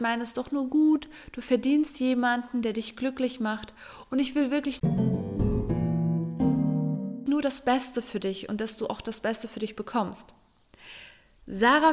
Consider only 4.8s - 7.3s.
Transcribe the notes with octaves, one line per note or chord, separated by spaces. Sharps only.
D#3 F#3 G3 A#3
C3 F#3 A3
G2
D1 A#1 G#2 B2
A#2 E3
D#3 G3 A#3 C4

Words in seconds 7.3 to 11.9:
nur das Beste für dich und dass du auch das Beste für dich bekommst. Sarah